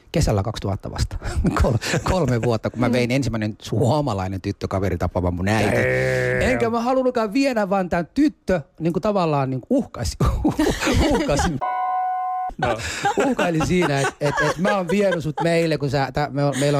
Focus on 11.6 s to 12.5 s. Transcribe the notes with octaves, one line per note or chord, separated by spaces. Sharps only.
C5 F#5 B5 C6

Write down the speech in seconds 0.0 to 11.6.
kesällä 2000 vasta. Kol, kolme vuotta, kun mä vein ensimmäinen suomalainen tyttökaveri tapaamaan mun äiti. Enkä mä halunnutkaan viedä, vaan tämä tyttö niin kuin tavallaan niin kuin uhkasi, uhkasi